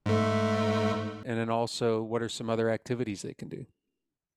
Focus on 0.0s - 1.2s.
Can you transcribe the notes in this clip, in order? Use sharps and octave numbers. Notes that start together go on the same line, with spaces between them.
G#2 A3